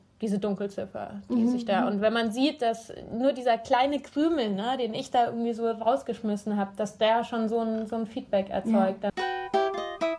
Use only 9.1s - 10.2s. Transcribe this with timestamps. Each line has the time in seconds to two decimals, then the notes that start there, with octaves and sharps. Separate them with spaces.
9.17 F#4 B4 G5
9.54 E4 G4 C#5
9.74 F4 D#5
10.01 E4 E5 D#6